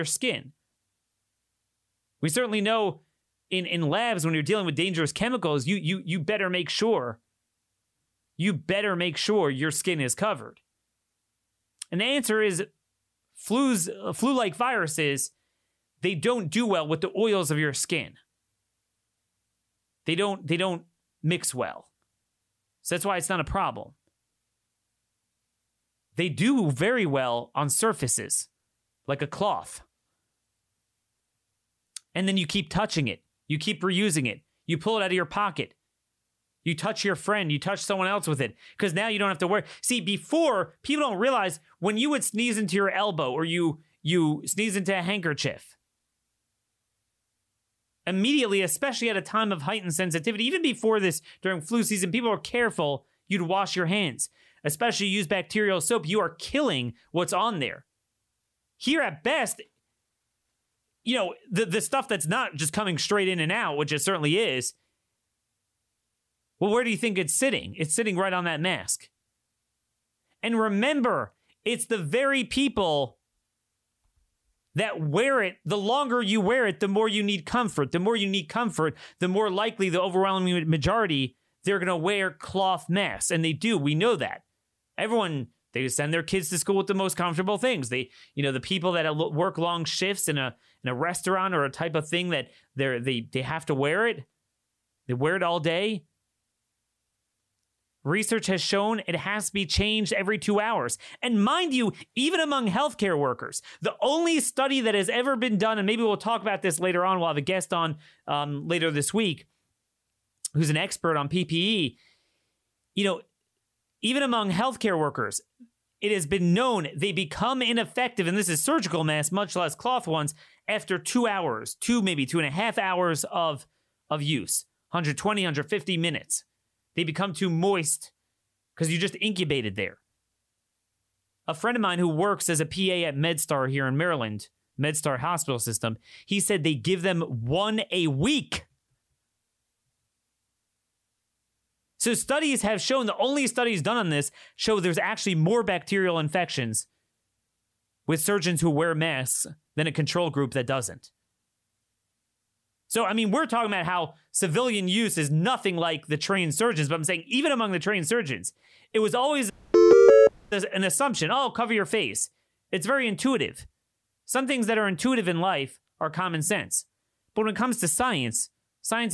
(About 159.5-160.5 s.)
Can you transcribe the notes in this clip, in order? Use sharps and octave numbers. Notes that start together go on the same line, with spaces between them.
F4 A4
G4 A#4
A4 C#5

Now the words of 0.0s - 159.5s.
skin? We certainly know in, in labs when you're dealing with dangerous chemicals, you you you better make sure you better make sure your skin is covered. And the answer is flus flu-like viruses they don't do well with the oils of your skin. They don't they don't mix well. So that's why it's not a problem. They do very well on surfaces like a cloth and then you keep touching it. You keep reusing it. You pull it out of your pocket. You touch your friend, you touch someone else with it because now you don't have to worry. See, before people don't realize when you would sneeze into your elbow or you you sneeze into a handkerchief. Immediately, especially at a time of heightened sensitivity, even before this during flu season, people are careful. You'd wash your hands, especially use bacterial soap. You are killing what's on there. Here at best, you know, the the stuff that's not just coming straight in and out, which it certainly is. Well, where do you think it's sitting? It's sitting right on that mask. And remember, it's the very people that wear it, the longer you wear it, the more you need comfort. The more you need comfort, the more likely the overwhelming majority they're going to wear cloth masks. And they do. We know that. Everyone they send their kids to school with the most comfortable things. They, you know, the people that work long shifts in a in a restaurant or a type of thing that they're they they have to wear it. They wear it all day. Research has shown it has to be changed every two hours. And mind you, even among healthcare workers, the only study that has ever been done, and maybe we'll talk about this later on, we'll have a guest on um, later this week who's an expert on PPE. You know, even among healthcare workers, it has been known they become ineffective, and this is surgical masks, much less cloth ones, after two hours, two, maybe two and a half hours of, of use, 120, 150 minutes. They become too moist because you just incubated there. A friend of mine who works as a PA at MedStar here in Maryland, MedStar Hospital System, he said they give them one a week So studies have shown the only studies done on this show there's actually more bacterial infections with surgeons who wear masks than a control group that doesn't. So, I mean, we're talking about how civilian use is nothing like the trained surgeons, but I'm saying even among the trained surgeons, it was always